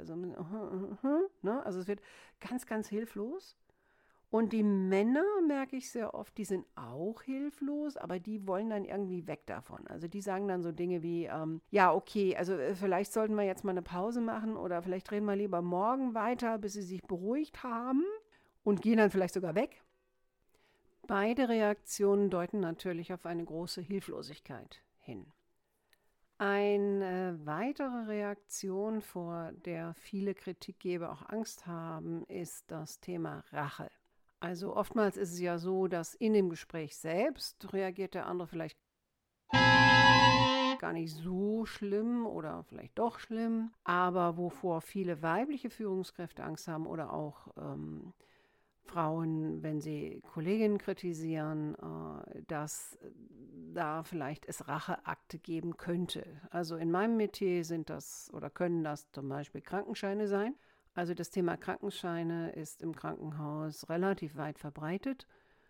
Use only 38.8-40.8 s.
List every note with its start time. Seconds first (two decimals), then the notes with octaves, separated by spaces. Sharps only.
39.54 A#1 B2 C4 G#5 A5 B5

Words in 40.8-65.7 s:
gar nicht so schlimm oder vielleicht doch schlimm, aber wovor viele weibliche Führungskräfte Angst haben oder auch ähm, Frauen, wenn sie Kolleginnen kritisieren, äh, dass da vielleicht es Racheakte geben könnte. Also in meinem Metier sind das oder können das zum Beispiel Krankenscheine sein. Also das Thema Krankenscheine ist im Krankenhaus relativ weit verbreitet.